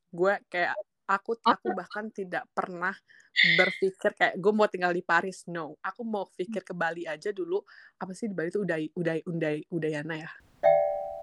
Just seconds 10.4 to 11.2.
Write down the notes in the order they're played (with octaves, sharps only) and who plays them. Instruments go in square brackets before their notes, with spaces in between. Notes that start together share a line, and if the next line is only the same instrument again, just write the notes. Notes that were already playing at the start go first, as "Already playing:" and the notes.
[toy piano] D5 E5 F#5 G5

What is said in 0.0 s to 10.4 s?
Gue kayak aku aku bahkan tidak pernah berpikir kayak gue mau tinggal di Paris. No aku mau pikir ke Bali aja dulu apa sih di Bali itu udah udah udah udayana ya?